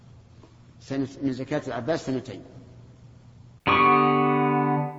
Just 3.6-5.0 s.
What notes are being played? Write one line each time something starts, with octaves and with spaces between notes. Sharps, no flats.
D3 B3 G4 C#6 D#6